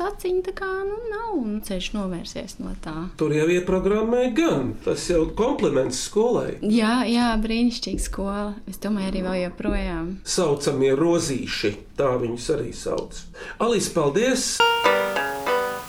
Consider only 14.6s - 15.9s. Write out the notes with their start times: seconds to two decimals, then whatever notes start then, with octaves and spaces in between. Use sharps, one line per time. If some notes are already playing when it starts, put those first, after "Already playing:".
Already playing: A#4
14.84 G3 B3
15.16 C#3
15.46 G3 B3